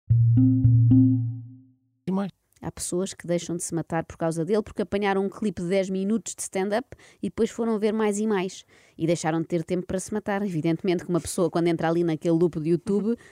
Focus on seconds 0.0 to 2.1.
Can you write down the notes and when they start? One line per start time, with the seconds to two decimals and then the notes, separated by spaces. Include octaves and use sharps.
0.10 A#2
0.37 C4
0.64 A#2
0.91 C4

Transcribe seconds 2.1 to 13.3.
e mais. Há pessoas que deixam de se matar por causa dele porque apanharam um clipe de 10 minutos de stand-up e depois foram ver mais e mais. E deixaram de ter tempo para se matar. Evidentemente que uma pessoa, quando entra ali naquele loop de YouTube,